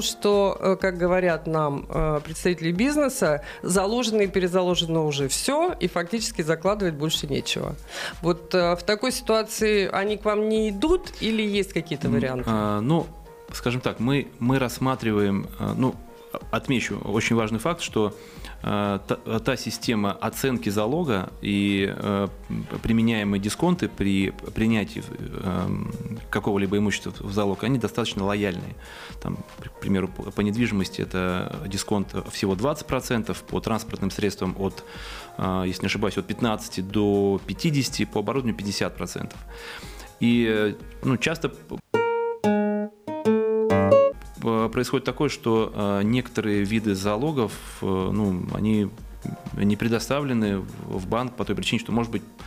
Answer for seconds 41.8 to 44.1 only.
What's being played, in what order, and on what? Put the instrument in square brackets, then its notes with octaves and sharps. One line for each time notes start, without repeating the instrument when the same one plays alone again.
[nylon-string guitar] A#4
G#3
D#4
A3
G2
C#5